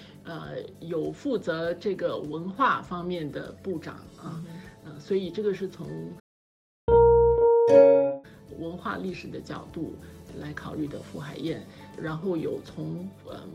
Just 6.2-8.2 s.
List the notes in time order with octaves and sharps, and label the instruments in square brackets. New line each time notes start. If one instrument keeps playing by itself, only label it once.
[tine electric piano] B1 A#4
A#4
[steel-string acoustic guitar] C#3 C#4